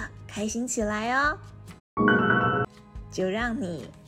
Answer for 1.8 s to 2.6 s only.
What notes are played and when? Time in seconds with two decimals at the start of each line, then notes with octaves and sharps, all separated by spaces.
1.97 B1 A#2 G#3 C#6
2.08 F#6
2.19 E6
2.30 F#6
2.41 E6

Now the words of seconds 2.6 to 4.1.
就让你